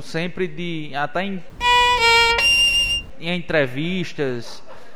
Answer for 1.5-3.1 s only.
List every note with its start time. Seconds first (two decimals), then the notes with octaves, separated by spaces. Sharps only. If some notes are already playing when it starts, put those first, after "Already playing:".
1.62 B4
2.00 A#4
2.41 F7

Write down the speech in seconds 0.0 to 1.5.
sempre de, até em,